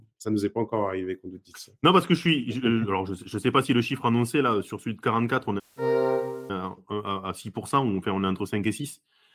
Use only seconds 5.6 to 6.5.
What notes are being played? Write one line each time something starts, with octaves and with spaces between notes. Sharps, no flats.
C3 A#4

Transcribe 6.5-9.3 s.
à, à, 6%, ou enfin, on est entre 5 et 6.